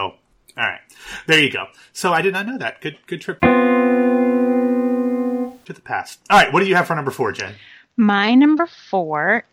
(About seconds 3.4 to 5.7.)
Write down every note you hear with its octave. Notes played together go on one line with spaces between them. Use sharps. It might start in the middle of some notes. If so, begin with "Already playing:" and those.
B3 C4 F4